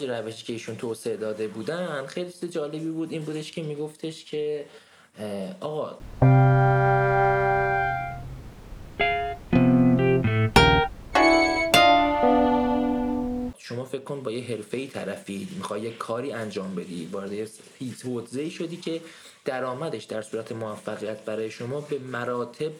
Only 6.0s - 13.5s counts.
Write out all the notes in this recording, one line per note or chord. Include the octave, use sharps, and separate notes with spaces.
C3 G3 F5 G5
G#4 F5
C3 F3 B3
G4
A2 A3
A#1 D#2 C#3 A#4 G5
G#3 D4 E4 F#4 C#7
D4 F4 D#5 F5
B3